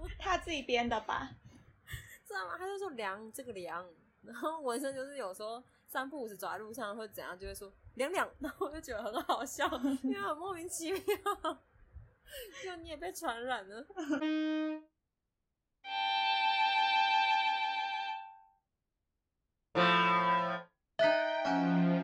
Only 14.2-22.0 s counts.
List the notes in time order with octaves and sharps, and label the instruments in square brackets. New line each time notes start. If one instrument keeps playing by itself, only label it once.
[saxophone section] D#4
[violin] G5 A5
[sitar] A2 F3
[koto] D#4 D#5 [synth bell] E5 F#6 B6 [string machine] G5
[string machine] F3 [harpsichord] C#4 F#4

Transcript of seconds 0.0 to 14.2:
他自己编的吧？知道吗？他就说凉这个凉，然后纹身就是有时候三不五时走在路上或怎样，就会说两两，然后我就觉得很好笑，因为很莫名其妙。就你也被传染了，